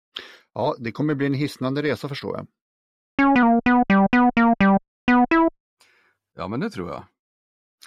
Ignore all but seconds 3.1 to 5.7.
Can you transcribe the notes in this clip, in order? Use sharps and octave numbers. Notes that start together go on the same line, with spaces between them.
C#4
B3
A#3
B3
G3
B3
A#3
G3
B3
E4